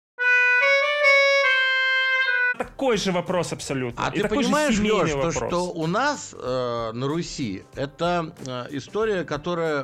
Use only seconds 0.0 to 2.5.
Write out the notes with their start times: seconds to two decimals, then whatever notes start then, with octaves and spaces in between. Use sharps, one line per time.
0.19 B4
0.61 C#5
0.82 D5
1.03 C#5
1.44 C5
2.27 B4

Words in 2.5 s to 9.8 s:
такой же вопрос абсолютно. А И ты понимаешь, Леш, то, что у нас э, на Руси это э, история, которая